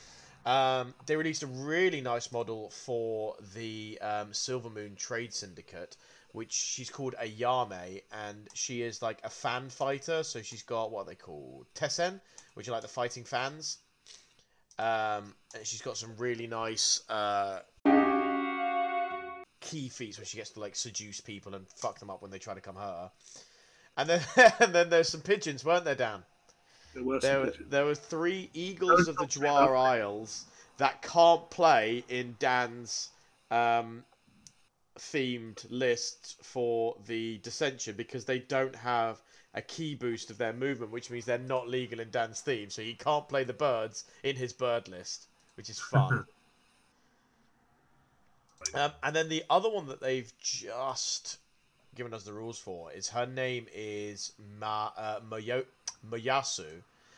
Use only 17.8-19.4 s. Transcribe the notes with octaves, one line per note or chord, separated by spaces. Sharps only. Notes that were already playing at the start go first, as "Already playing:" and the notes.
C#4 F#4 G4 D#5 F5 G#5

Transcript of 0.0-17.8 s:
Um, they released a really nice model for the um, Silver Moon Trade Syndicate, which she's called a Yame, and she is like a fan fighter. So she's got what are they call Tessen, which are like the fighting fans. Um, and she's got some really nice uh,